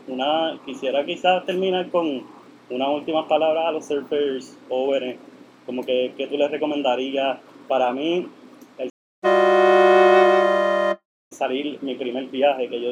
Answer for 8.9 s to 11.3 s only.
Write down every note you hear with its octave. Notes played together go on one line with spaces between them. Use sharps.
G3 F4 F#4 D#5